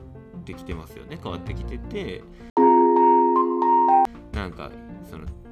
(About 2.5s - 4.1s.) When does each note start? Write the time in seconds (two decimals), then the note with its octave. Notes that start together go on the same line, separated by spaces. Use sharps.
2.57 C4 F4 G#4 A#5
2.96 A#5
3.36 C6
3.62 A#5
3.88 G5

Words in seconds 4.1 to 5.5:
なんかその